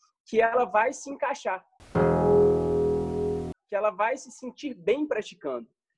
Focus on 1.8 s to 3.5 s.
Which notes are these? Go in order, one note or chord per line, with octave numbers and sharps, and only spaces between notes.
E1 G#3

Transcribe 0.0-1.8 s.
que ela vai se encaixar,